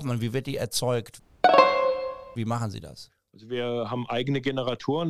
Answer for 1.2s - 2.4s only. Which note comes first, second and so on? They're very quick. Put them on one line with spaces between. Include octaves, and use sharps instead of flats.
F#5 E5 C#5 C5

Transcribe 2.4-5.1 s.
Wie machen Sie das? Also wir haben eigene Generatoren,